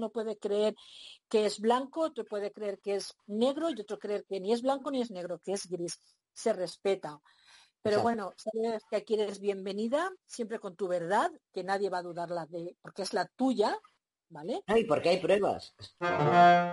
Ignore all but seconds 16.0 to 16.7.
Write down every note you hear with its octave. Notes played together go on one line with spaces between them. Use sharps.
F3
F#2
D3
A#2
F3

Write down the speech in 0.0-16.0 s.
Uno puede creer que es blanco, otro puede creer que es negro y otro creer que ni es blanco ni es negro, que es gris. Se respeta. Pero bueno, sabes que aquí eres bienvenida, siempre con tu verdad, que nadie va a dudarla de, porque es la tuya, ¿vale? Ay, porque hay pruebas.